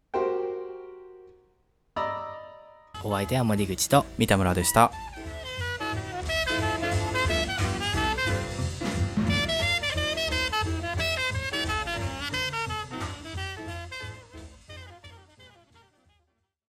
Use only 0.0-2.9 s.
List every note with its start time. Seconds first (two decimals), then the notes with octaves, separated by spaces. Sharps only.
0.14 F#4 G4 A#4 C5 G5
1.96 D5 D#5 A#5 B5 E6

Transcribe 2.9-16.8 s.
お相手は森口と三田村でした